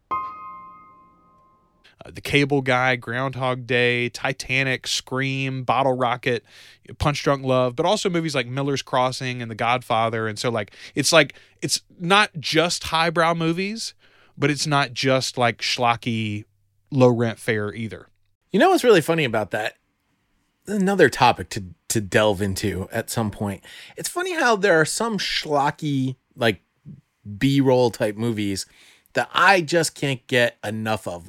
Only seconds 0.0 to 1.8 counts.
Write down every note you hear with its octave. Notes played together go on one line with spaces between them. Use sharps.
C6 D#6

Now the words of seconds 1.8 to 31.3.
uh, the cable guy groundhog day titanic scream bottle rocket punch drunk love but also movies like miller's crossing and the godfather. And so like it's like it's not just highbrow movies but it's not just like schlocky low rent fare either You know what's really funny about that? Another topic to to delve into at some point. It's funny how there are some schlocky like B-roll type movies that I just can't get enough of.